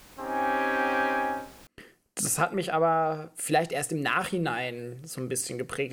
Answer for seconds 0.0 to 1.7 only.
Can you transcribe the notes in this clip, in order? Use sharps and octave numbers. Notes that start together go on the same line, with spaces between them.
C4 C#4 D#4 G4 G#5